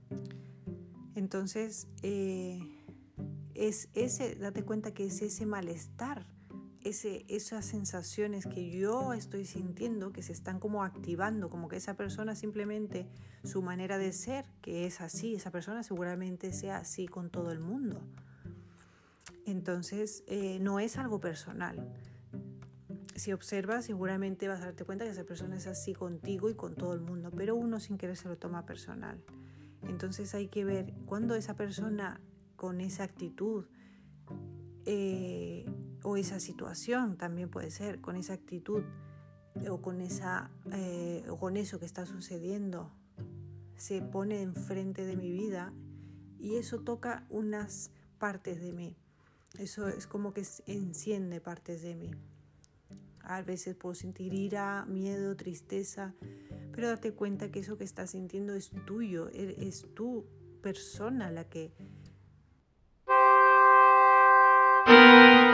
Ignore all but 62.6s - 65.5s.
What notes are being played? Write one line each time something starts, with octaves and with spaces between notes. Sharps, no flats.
G4 C5
B3 A#4 G5 C6 D#6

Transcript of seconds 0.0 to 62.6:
Entonces, eh, es ese, date cuenta que es ese malestar esas sensaciones que yo estoy sintiendo que se están como activando, como que esa persona simplemente su manera de ser, que es así, esa persona seguramente sea así con todo el mundo. Entonces, eh, no es algo personal. Si observas, seguramente vas a darte cuenta que esa persona es así contigo y con todo el mundo, pero uno sin querer se lo toma personal. Entonces hay que ver cuando esa persona con esa actitud eh, o esa situación también puede ser, con esa actitud o con, esa, eh, o con eso que está sucediendo, se pone enfrente de mi vida y eso toca unas partes de mí. Eso es como que enciende partes de mí. A veces puedo sentir ira, miedo, tristeza, pero date cuenta que eso que estás sintiendo es tuyo, e-, es tu persona la que